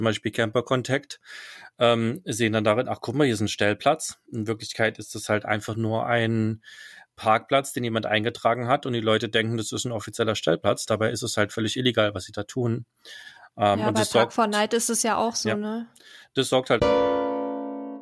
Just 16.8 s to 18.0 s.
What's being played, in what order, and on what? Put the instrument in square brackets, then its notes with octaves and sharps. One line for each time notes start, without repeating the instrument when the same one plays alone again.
[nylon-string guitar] A3 C#4 F4 A#4 B4 D5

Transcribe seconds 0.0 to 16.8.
Beispiel Camper Contact, ähm, sehen dann darin, ach guck mal, hier ist ein Stellplatz. In Wirklichkeit ist das halt einfach nur ein Parkplatz, den jemand eingetragen hat und die Leute denken, das ist ein offizieller Stellplatz. Dabei ist es halt völlig illegal, was sie da tun. Ähm, ja, und bei Park for Night ist es ja auch so, ja, ne? Das sorgt halt